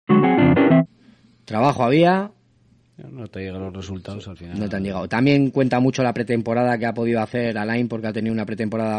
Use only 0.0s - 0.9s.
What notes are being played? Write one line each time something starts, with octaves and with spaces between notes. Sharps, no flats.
D3 F#3 G#3 F#4
F#3 C4 G#4 F#5 G#5
F2 C#3 G#3 C4 D4 F4
C#4 D4 E4 G4 A#4 B4
E3 C4 E5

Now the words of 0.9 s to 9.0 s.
trabajo había, No te llegan los resultados al final. no te han llegado. También cuenta mucho la pretemporada que ha podido hacer Alain porque ha tenido una pretemporada